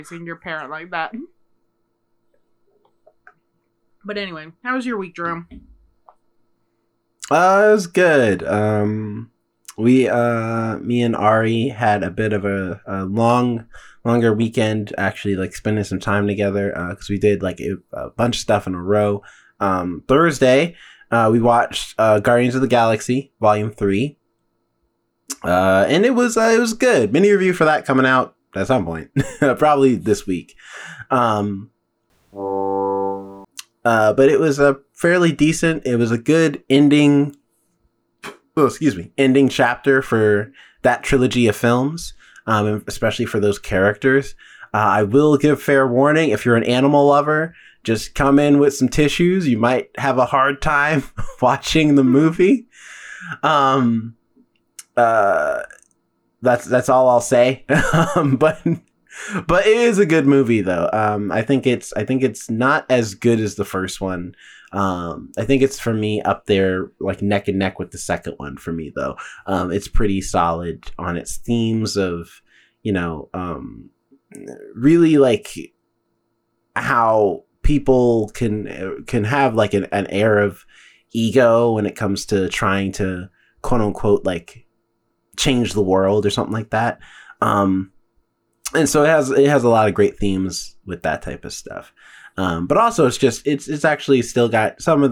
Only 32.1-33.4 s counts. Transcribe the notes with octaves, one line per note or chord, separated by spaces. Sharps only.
G2